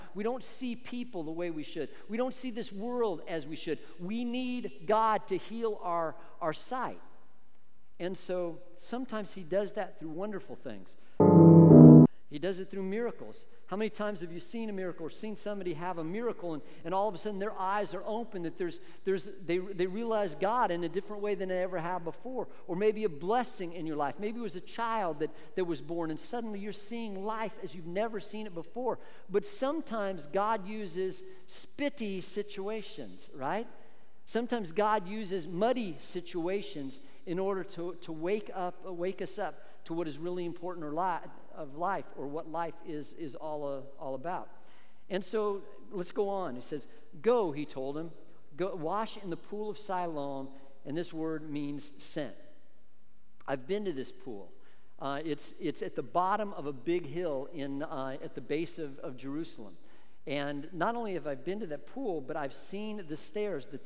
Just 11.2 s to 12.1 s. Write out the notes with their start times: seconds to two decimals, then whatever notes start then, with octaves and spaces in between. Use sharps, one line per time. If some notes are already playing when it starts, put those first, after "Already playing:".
Already playing: G2 D3 F3 G#3
11.34 E3
11.70 E2 B2 D#3 G3 B3 E4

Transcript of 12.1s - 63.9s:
He does it through miracles. How many times have you seen a miracle or seen somebody have a miracle and, and all of a sudden their eyes are open, that there's, there's, they, they realize God in a different way than they ever have before? Or maybe a blessing in your life. Maybe it was a child that, that was born and suddenly you're seeing life as you've never seen it before. But sometimes God uses spitty situations, right? Sometimes God uses muddy situations in order to, to wake up, wake us up to what is really important or li- of life or what life is, is all, uh, all about. And so let's go on. He says, Go, he told him, go wash in the pool of Siloam, and this word means sent. I've been to this pool. Uh, it's, it's at the bottom of a big hill in, uh, at the base of, of Jerusalem. And not only have I been to that pool, but I've seen the stairs that